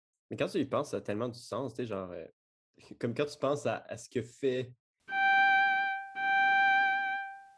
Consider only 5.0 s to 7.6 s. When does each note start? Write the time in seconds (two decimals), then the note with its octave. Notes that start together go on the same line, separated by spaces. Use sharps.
5.12 G5
6.21 G5